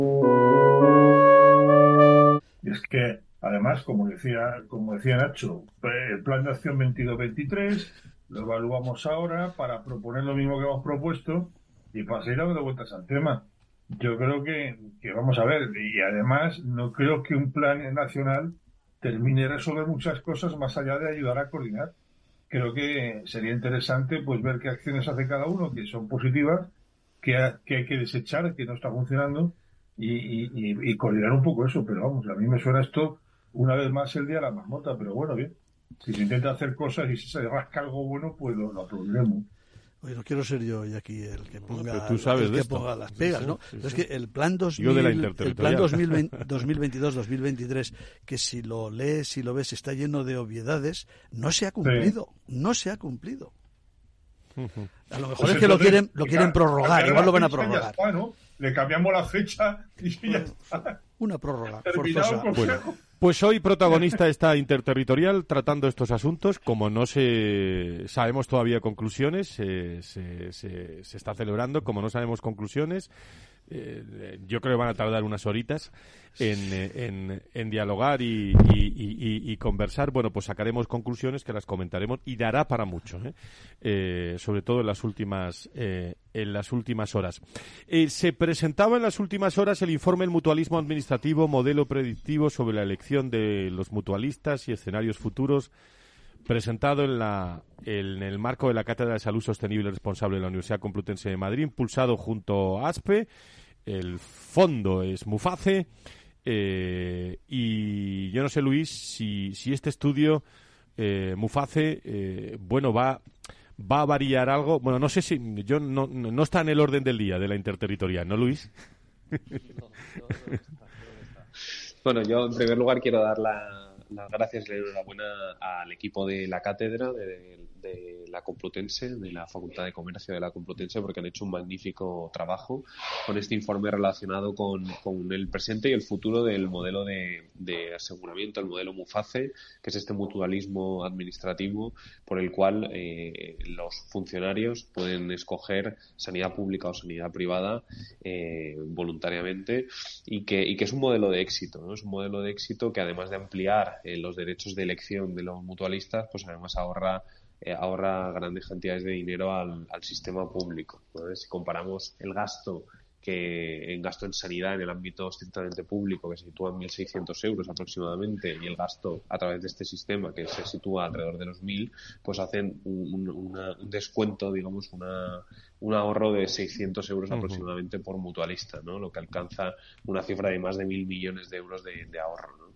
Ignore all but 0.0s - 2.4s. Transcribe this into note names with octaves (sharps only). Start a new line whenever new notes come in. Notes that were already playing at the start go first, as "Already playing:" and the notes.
Already playing: C#3
B2 B4
C#3
D3 C#5
D3
D5
D5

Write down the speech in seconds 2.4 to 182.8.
Y es que, además, como decía, como decía Nacho, el plan de acción 22-23 lo evaluamos ahora para proponer lo mismo que hemos propuesto y para seguir dando vueltas al tema. Yo creo que, que, vamos a ver, y además no creo que un plan nacional termine de resolver muchas cosas más allá de ayudar a coordinar. Creo que sería interesante pues ver qué acciones hace cada uno, que son positivas, que, que hay que desechar, que no está funcionando, y, y, y, coordinar un poco eso. Pero vamos, a mí me suena esto una vez más el día de la marmota, pero bueno, bien. Si se intenta hacer cosas y se rasca algo bueno, pues lo, lo. Oye, no quiero ser yo aquí el que ponga, no, tú sabes el que ponga las pegas, Sí, ¿no? sí, es sí. que el plan 2000, Yo de la el plan 2022-2023, que si lo lees, si lo ves, está lleno de obviedades, no se ha cumplido, no se ha cumplido. A lo mejor Pues es que lo quieren, lo quieren prorrogar, igual lo van a prorrogar. está, ¿no? Le cambiamos la fecha y ya está. Una prórroga forzosa. Bueno, pues hoy protagonista está interterritorial tratando estos asuntos. Como no se sabemos todavía conclusiones, se, se, se- está celebrando. Como no sabemos conclusiones, eh, yo creo que van a tardar unas horitas en, eh, en, en dialogar y, y- y- y- y conversar. Bueno, pues sacaremos conclusiones que las comentaremos y dará para mucho, ¿eh? Eh, sobre todo en las últimas en las últimas horas. Se presentaba en las últimas horas el informe El Mutualismo Administrativo, modelo predictivo sobre la elección de los mutualistas y escenarios futuros, presentado en, la, en el marco de la Cátedra de Salud Sostenible y Responsable de la Universidad Complutense de Madrid, impulsado junto a ASPE. El fondo es Muface. eh, y yo no sé, Luis, si, si este estudio, eh, Muface, eh, bueno, va, va a variar algo. Bueno, no sé si, yo no, no está en el orden del día de la interterritorial, ¿no, Luis? Bueno, yo en primer lugar quiero dar la, las gracias y la enhorabuena al equipo de la cátedra de, la Complutense, de la Facultad de Comercio de la Complutense, porque han hecho un magnífico trabajo con este informe relacionado con, con el presente y el futuro del modelo de, de aseguramiento, el modelo MUFACE, que es este mutualismo administrativo por el cual eh, los funcionarios pueden escoger sanidad pública o sanidad privada eh, voluntariamente y que, y que es un modelo de éxito, ¿no? Es un modelo de éxito que además de ampliar eh, los derechos de elección de los mutualistas, pues además ahorra eh, ahorra grandes cantidades de dinero al, sistema público. Si comparamos el gasto que en gasto en sanidad en el ámbito estrictamente público que se sitúa en 1.600 euros aproximadamente y el gasto a través de este sistema que se sitúa alrededor de los 1.000 pues hacen un, un, una, un descuento digamos una, un ahorro de 600 euros aproximadamente por mutualista ¿no? lo que alcanza una cifra de más de mil millones de euros de, de ahorro ¿no?